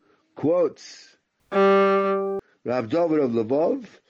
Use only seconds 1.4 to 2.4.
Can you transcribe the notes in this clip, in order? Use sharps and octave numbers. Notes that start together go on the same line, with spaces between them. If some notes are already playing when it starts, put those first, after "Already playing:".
G3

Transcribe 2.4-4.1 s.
Rav David of Lvov,